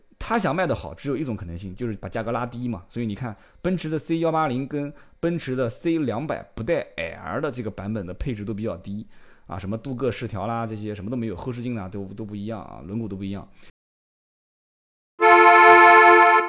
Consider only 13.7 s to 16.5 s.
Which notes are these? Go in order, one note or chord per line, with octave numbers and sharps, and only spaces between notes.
F4 A4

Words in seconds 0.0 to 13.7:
他想卖的好，只有一种可能性，就是把价格拉低嘛。所以你看，奔驰的 C 幺八零跟奔驰的 C 两百不带 L 的这个版本的配置都比较低 啊，什么镀铬饰条啦，这些什么都没有，后视镜啊都都不一样啊，轮毂都不一样。